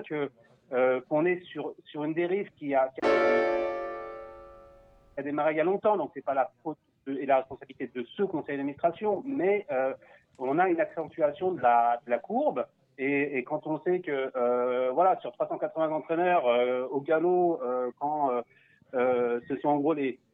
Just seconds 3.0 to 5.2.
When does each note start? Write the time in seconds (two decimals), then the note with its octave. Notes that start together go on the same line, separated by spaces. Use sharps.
3.02 F4 G4 A4 C#5 D5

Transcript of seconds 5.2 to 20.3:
a démarré il y a longtemps, donc c'est pas la faute et la responsabilité de ce conseil d'administration, mais on a une accentuation de la courbe. Et, quand on sait que euh, voilà sur 380 entraîneurs euh, au galop, euh, quand ce sont en gros les,